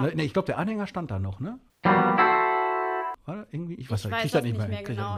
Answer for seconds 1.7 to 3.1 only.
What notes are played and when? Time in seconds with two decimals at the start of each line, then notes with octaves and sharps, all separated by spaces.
1.85 F3 G3 A#3 B3 F4 F#4
2.18 E4 F#4 A4 C5